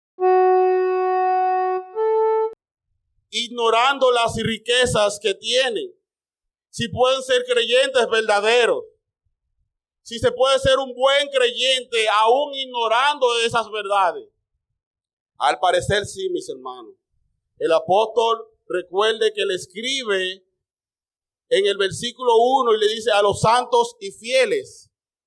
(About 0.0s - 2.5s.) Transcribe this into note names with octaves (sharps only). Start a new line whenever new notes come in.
F#4
A4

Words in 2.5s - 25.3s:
ignorando las riquezas que tienen. Si pueden ser creyentes verdaderos. Si se puede ser un buen creyente aún ignorando esas verdades. Al parecer sí, mis hermanos. El apóstol recuerde que le escribe en el versículo 1 y le dice a los santos y fieles.